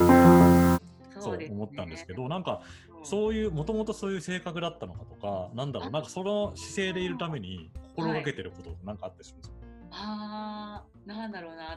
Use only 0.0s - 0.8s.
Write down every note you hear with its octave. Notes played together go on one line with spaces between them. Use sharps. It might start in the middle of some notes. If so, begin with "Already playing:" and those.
Already playing: F2
C4
F3
F2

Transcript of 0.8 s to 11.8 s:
そう、ね、思ったんですけどなんかそういうもともとそういう性格だったのかとかなんだろうなんかその姿勢でいるために心がけてることなんかあったりするんですか、はいあなんだろうな。